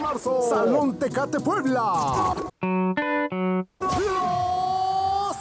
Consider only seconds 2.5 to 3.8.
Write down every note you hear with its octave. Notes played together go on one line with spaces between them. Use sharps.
F#3
D4 B4
F#3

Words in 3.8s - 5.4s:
Los